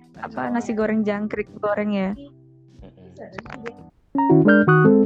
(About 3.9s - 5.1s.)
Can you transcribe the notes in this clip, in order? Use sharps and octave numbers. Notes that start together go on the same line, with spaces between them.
C#4 A#5
D#3 C#4 E4 F#4
G#3 D4 A#4 D5 F6 G6
D#3 F#4 C#6 D#6 F#6
G#3 C4 A4